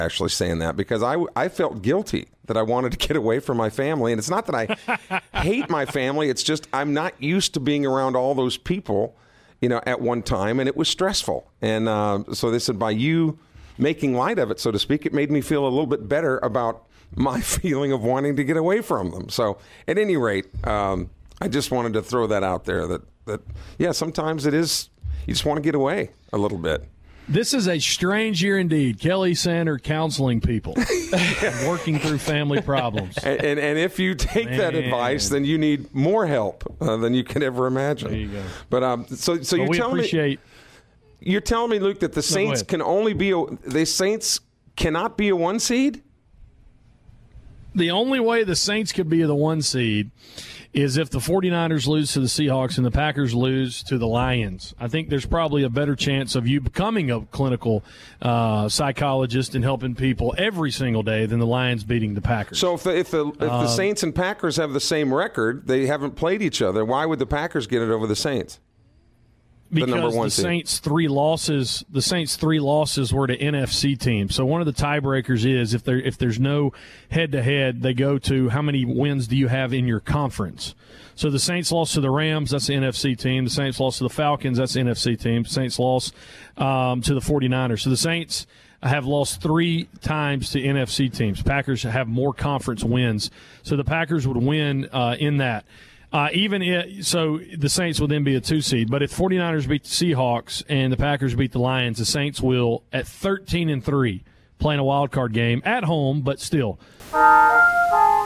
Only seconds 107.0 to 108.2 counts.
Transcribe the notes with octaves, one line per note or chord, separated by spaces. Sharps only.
D#4 A#4 A5
F5
G#4 A5 C6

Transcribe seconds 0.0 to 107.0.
actually saying that because I I felt guilty that I wanted to get away from my family. And it's not that I hate my family; it's just I'm not used to being around all those people, you know, at one time, and it was stressful. And uh, so they said by you making light of it, so to speak, it made me feel a little bit better about my feeling of wanting to get away from them. So, at any rate, um, I just wanted to throw that out there. That that yeah, sometimes it is. You just want to get away a little bit. This is a strange year indeed. Kelly Sander counseling people, working through family problems. And, and, and if you take that advice, then you need more help uh, than you could ever imagine. There you go. But um, so so you're we telling me you're telling me, Luke, that the Saints ahead. can only be a the Saints cannot be a one seed. The only way the Saints could be the one seed is if the 49ers lose to the Seahawks and the Packers lose to the Lions. I think there's probably a better chance of you becoming a clinical uh, psychologist and helping people every single day than the Lions beating the Packers. So if the if the if the Saints and Packers have the same record, they haven't played each other. Why would the Packers get it over the Saints? Because number one the. Saints three losses the Saints three losses were to NFC teams. So one of the tiebreakers is if there if there's no head to head, they go to how many wins do you have in your conference. So the Saints lost to the Rams, that's the NFC team. The Saints lost to the Falcons, that's the NFC team. The Saints lost um, to the 49ers. So the Saints have lost three times to NFC teams. Packers have more conference wins. So the Packers would win uh, in that. Uh, even it, so, the Saints will then be a two seed. But if 49ers beat the Seahawks and the Packers beat the Lions, the Saints will at 13 and three playing a wild card game at home, but still